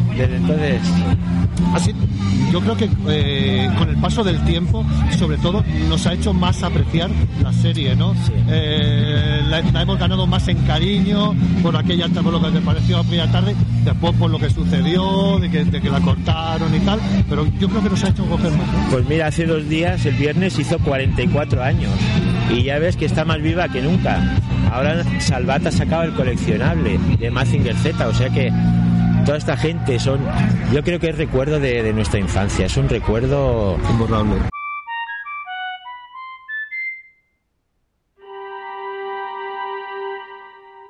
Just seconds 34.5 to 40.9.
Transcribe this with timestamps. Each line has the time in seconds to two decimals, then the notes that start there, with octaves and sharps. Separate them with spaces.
34.52 D6
34.87 A#5
35.08 G#6
35.25 D6
35.46 F#5
35.85 B5
36.14 C6
36.49 A6
36.71 C7
38.23 G4 A#5 B5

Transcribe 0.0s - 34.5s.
desde entonces, Así, yo creo que eh, con el paso del tiempo, sobre todo, nos ha hecho más apreciar la serie, ¿no? Sí. Eh, la, la hemos ganado más en cariño por aquella por lo que te pareció aquella tarde, después por lo que sucedió, de que, de que la cortaron y tal, pero yo creo que nos ha hecho coger más. ¿no? pues mira, hace dos días, el viernes, hizo 44 años. Y ya ves que está más viva que nunca. Ahora Salvat ha sacado el coleccionable de Mazinger Z, o sea que toda esta gente son, yo creo que es recuerdo de, de nuestra infancia, es un recuerdo Imborrable.